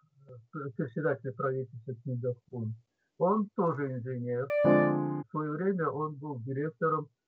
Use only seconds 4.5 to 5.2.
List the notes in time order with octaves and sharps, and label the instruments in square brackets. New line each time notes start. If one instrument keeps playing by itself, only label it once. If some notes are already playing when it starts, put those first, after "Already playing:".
Already playing: [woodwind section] D5
[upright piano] D3 F3 G#3 C4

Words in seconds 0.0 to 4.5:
председатель правительства Док он тоже инженер.